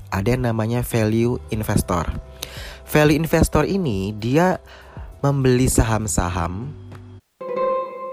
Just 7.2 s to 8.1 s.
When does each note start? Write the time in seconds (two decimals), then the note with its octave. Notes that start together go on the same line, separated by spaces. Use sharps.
7.41 C5
7.49 B4
7.56 C5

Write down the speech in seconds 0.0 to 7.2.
Ada yang namanya value investor. Value investor ini dia membeli saham-saham